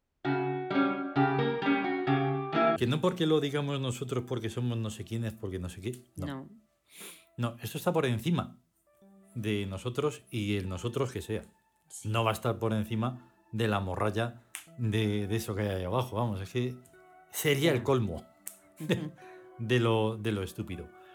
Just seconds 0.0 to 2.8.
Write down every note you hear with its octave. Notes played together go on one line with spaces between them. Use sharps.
C#3 F#4
G3 C#4
C#3 G4
A#3 A#4
G3 C#4 G4
F#4
C#3 G4
E3 A#3 E4